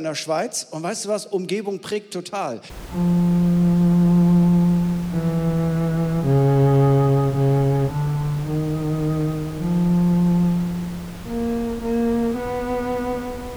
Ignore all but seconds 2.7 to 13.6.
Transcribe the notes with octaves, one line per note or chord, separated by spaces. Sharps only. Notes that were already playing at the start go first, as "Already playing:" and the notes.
F3
E3
C#3
C#3
D3
D#3
F3
A#3
A#3
B3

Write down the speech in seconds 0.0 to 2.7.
der Schweiz und weißt du was? Umgebung prägt total.